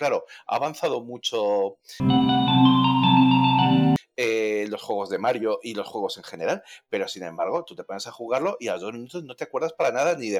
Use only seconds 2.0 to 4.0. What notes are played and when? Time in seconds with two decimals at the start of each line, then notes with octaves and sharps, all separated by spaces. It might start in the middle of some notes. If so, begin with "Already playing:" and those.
Already playing: D2 C3 G3 C4
2.10 F#5
2.29 F#5
2.48 C3 F#3 C4 A5
2.65 C6
2.84 A#5
3.03 C3 F#3 C4 A5
3.17 A5
3.31 A#5
3.44 A5
3.58 D#2 D#3 G3 C4 F#5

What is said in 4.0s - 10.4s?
eh, los juegos de Mario y los juegos en general, pero sin embargo, tú te pones a jugarlo y a los dos minutos no te acuerdas para nada ni de